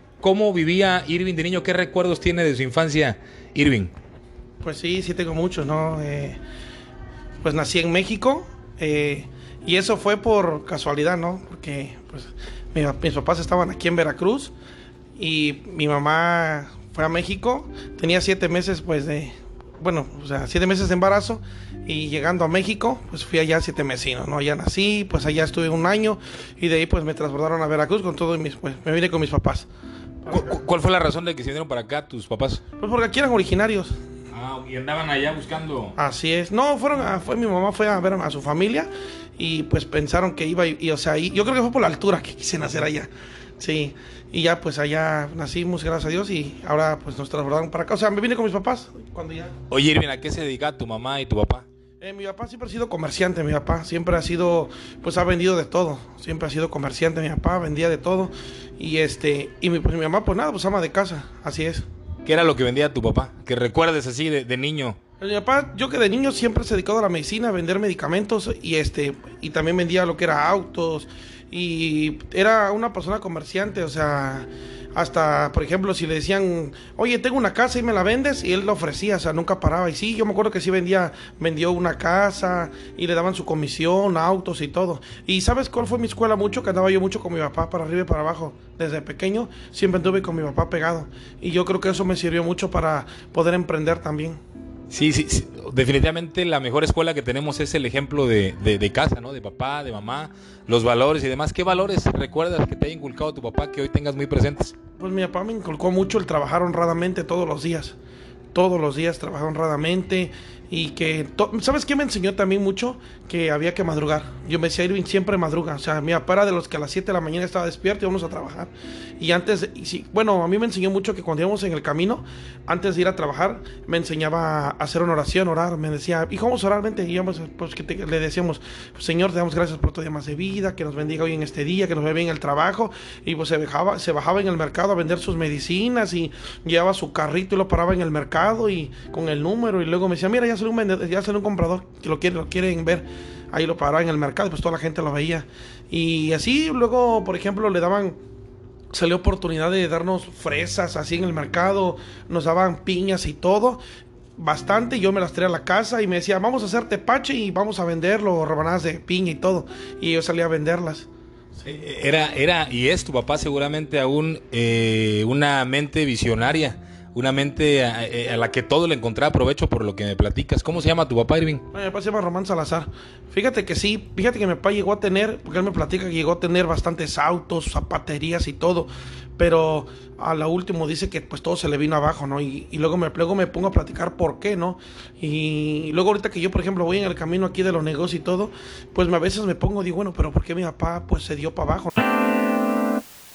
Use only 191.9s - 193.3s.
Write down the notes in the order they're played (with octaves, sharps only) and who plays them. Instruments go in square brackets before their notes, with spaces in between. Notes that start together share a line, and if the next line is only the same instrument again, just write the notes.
[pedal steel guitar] A3 B3 C4 D4 G4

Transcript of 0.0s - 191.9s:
cómo vivía Irving de niño, qué recuerdos tiene de su infancia Irving. Pues sí, sí tengo muchos, ¿no? Eh, pues nací en México eh, y eso fue por casualidad, ¿no? Porque pues mis papás estaban aquí en Veracruz y mi mamá fue a México, tenía siete meses pues de, bueno, o sea, siete meses de embarazo y llegando a México, pues fui allá siete meses, ¿no? Allá nací, pues allá estuve un año y de ahí pues me transportaron a Veracruz con todo y mis, pues me vine con mis papás. ¿Cuál fue la razón de que se vinieron para acá tus papás? Pues porque aquí eran originarios. Ah, y andaban allá buscando. Así es. No, fueron a, fue mi mamá fue a ver a su familia y pues pensaron que iba y, o sea, y, yo creo que fue por la altura que quise nacer allá. Sí. Y ya pues allá nacimos, gracias a Dios, y ahora pues nos trasladaron para acá. O sea, me vine con mis papás cuando ya. Oye, Irving, ¿a qué se dedica tu mamá y tu papá? Eh, mi papá siempre ha sido comerciante, mi papá siempre ha sido, pues ha vendido de todo, siempre ha sido comerciante, mi papá vendía de todo y este, y mi, pues, mi mamá pues nada, pues ama de casa, así es. ¿Qué era lo que vendía tu papá? Que recuerdes así de, niño. Mi papá, yo que de niño siempre se dedicado a la medicina, a vender medicamentos y este y también vendía lo que era autos y era una persona comerciante, o sea, hasta, por ejemplo, si le decían, oye, tengo una casa y me la vendes, y él la ofrecía, o sea, nunca paraba. Y sí, yo me acuerdo que sí vendía, vendió una casa y le daban su comisión, autos y todo. Y ¿sabes cuál fue mi escuela mucho? Que andaba yo mucho con mi papá para arriba y para abajo. Desde pequeño siempre anduve con mi papá pegado. Y yo creo que eso me sirvió mucho para poder emprender también. Sí, sí, definitivamente la mejor escuela que tenemos es el ejemplo de, de, casa, ¿no? De papá, de mamá, los valores y demás. ¿Qué valores recuerdas que te haya inculcado tu papá que hoy tengas muy presentes? Pues mi papá me inculcó mucho el trabajar honradamente todos los días. Todos los días trabajar honradamente, y que, ¿sabes qué me enseñó también mucho? Que había que madrugar. Yo me decía, Irving, siempre madruga. O sea, mi papá era de los que a las 7 de la mañana estaba despierto y íbamos a trabajar. Y antes, y sí, bueno, a mí me enseñó mucho que cuando íbamos en el camino, antes de ir a trabajar, me enseñaba a hacer una oración, orar. Me decía, hijo, vamos a orar, vente. Y íbamos, pues que le decíamos, pues, Señor, te damos gracias por tu día más de vida, que nos bendiga hoy en este día, que nos vea bien el trabajo. Y pues se bajaba, se bajaba en el mercado a vender sus medicinas y llevaba su carrito y lo paraba en el mercado y con el número. Y luego me decía, mira, ya un vendedor, ya un comprador que lo quiere, lo quieren ver. Ahí lo paraba en el mercado, pues toda la gente lo veía. Y así luego, por ejemplo, le daban salió oportunidad de darnos fresas así en el mercado, nos daban piñas y todo, bastante, yo me las traía a la casa y me decía, vamos a hacer tepache y vamos a venderlo, rebanadas de piña y todo, y yo salía a venderlas. Era, era y es tu papá seguramente aún eh, una mente visionaria una mente a, la que todo le encontraba provecho por lo que me platicas. ¿Cómo se llama tu papá, Irving? Mi papá se llama Román Salazar. Fíjate que sí, fíjate que mi papá llegó a tener, porque él me platica que llegó a tener bastantes autos, zapaterías y todo, pero a la última dice que pues todo se le vino abajo, ¿no? Y, luego, me, luego me pongo a platicar por qué, ¿no? Y, luego ahorita que yo, por ejemplo, voy en el camino aquí de los negocios y todo, pues a veces me pongo, digo, bueno, pero ¿por qué mi papá pues se dio para abajo,